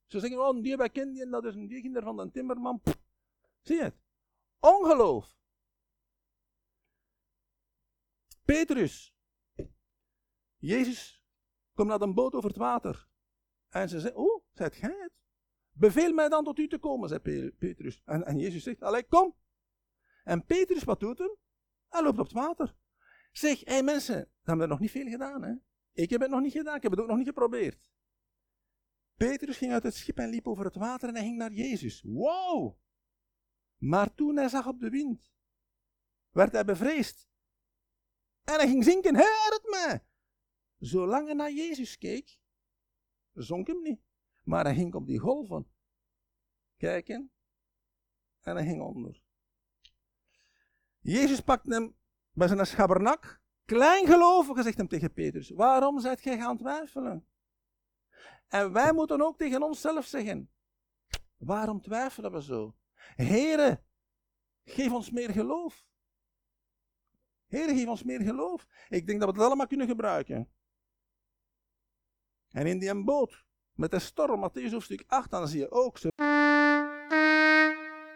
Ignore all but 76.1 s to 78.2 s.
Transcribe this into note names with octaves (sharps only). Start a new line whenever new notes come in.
D4
D#4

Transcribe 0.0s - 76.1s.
Ze zeggen, oh, die bij kind dat is een dieginder van de timmerman. Zie je het? Ongeloof. Petrus. Jezus komt naar een boot over het water. En ze zegt, oh, zijt gij het? Beveel mij dan tot u te komen, zei Petrus. En, en Jezus zegt, allee, kom. En Petrus, wat doet hem? Hij loopt op het water. Zeg, hé hey mensen, we hebben er nog niet veel gedaan, hè? Ik heb het nog niet gedaan, ik heb het ook nog niet geprobeerd. Petrus ging uit het schip en liep over het water en hij ging naar Jezus. Wow! Maar toen hij zag op de wind, werd hij bevreesd. En hij ging zinken, het mij! Zolang hij naar Jezus keek, zonk hem niet. Maar hij ging op die golven kijken en hij ging onder. Jezus pakte hem bij zijn schabbernak. Kleingelovige, zegt hem tegen Petrus. Waarom zijt gij gaan twijfelen? En wij moeten ook tegen onszelf zeggen. Waarom twijfelen we zo? Heren, geef ons meer geloof. Heren, geef ons meer geloof. Ik denk dat we het allemaal kunnen gebruiken. En in die boot, met de storm, Matthäus hoofdstuk 8, dan zie je ook, ze